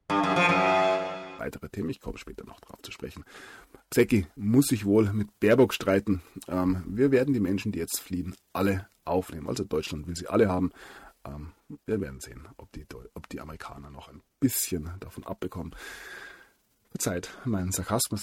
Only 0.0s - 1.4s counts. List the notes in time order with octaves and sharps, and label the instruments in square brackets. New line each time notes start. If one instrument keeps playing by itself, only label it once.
[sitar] G2
F#2
F3
F#2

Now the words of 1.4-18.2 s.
weitere Themen. Ich komme später noch drauf zu sprechen. Zecki muss sich wohl mit Baerbock streiten. Ähm, wir werden die Menschen, die jetzt fliehen, alle aufnehmen. Also Deutschland will sie alle haben. Ähm, wir werden sehen, ob die, ob die Amerikaner noch ein bisschen davon abbekommen. Verzeiht mein Sarkasmus